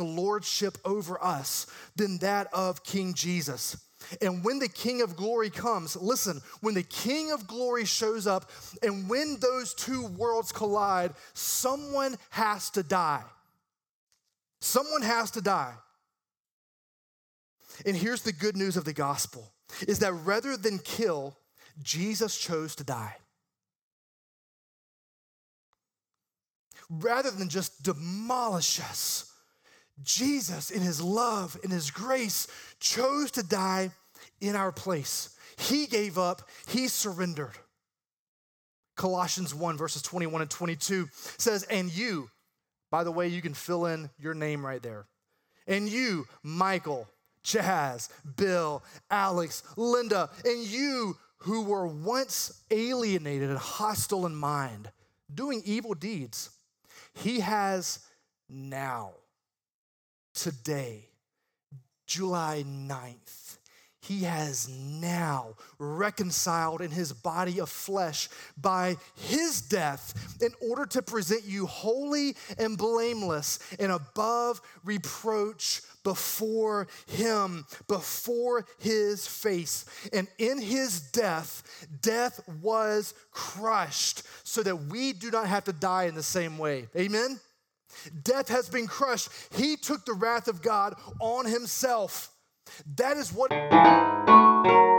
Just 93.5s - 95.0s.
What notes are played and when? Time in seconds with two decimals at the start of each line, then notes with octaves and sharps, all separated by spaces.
93.51 D3
93.71 G#2 E3 F3
93.84 D#4 E4 B4 F#5
94.27 A3 F#4 B4
94.64 F#3 A#4